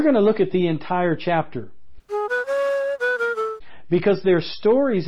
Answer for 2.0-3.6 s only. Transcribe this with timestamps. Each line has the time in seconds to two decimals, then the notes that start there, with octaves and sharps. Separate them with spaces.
2.10 G#4
2.29 B4
2.46 C#5
3.00 B4
3.19 A#4
3.36 A4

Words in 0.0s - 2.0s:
going to look at the entire chapter